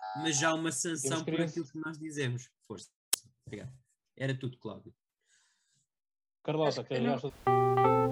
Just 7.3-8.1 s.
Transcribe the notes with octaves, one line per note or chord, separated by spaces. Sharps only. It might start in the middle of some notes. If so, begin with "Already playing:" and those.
B2 G4
G4
C4 A4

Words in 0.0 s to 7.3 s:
mas já há uma sanção por aquilo que nós dizemos. Força. Obrigado. Era tudo, Cláudio. Carlota, carregaste não...